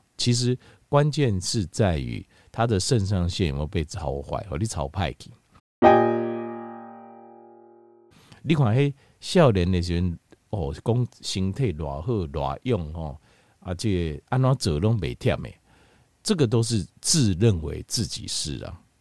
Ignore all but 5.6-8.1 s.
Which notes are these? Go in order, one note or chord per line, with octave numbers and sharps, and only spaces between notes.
A#2 G4 D#5 G5 G#5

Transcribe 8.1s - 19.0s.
你看，嘿，少年的时候哦，讲身体偌好偌勇哦，而且安怎做拢袂忝的，这个都是自认为自己是啊。